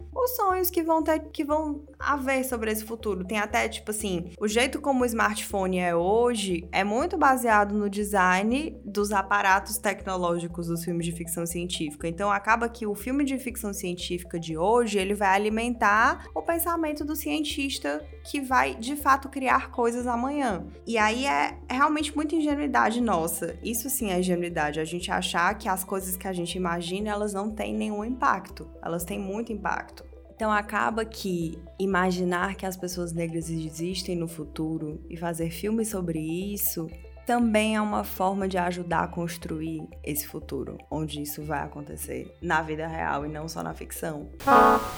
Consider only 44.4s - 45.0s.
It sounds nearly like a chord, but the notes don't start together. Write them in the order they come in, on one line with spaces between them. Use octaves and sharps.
C#4 B3 A3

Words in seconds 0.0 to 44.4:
os sonhos que vão ter, que vão haver sobre esse futuro. Tem até, tipo assim, o jeito como o smartphone é hoje é muito baseado no design dos aparatos tecnológicos dos filmes de ficção científica. Então acaba que o filme de ficção científica de hoje, ele vai alimentar o pensamento do cientista que vai de fato criar coisas amanhã. E aí é, é realmente muita ingenuidade nossa. Isso sim é ingenuidade, a gente achar que as coisas que a gente imagina, elas não têm nenhum impacto. Elas têm muito impacto. Então acaba que imaginar que as pessoas negras existem no futuro e fazer filmes sobre isso também é uma forma de ajudar a construir esse futuro, onde isso vai acontecer na vida real e não só na ficção.